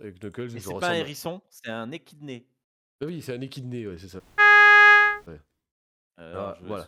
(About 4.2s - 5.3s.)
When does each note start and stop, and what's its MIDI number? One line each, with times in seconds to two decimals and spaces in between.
4.39 5.15 68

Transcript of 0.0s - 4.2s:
Et Knuckles, c'est pas un hérisson, c'est un équidné. Ah Oui, c'est un équidné, ouais, c'est ça.